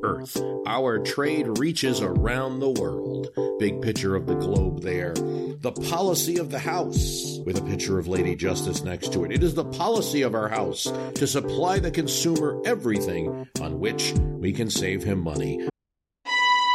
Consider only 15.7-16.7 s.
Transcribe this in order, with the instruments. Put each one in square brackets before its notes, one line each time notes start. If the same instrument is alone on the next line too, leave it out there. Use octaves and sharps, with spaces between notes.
[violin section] B5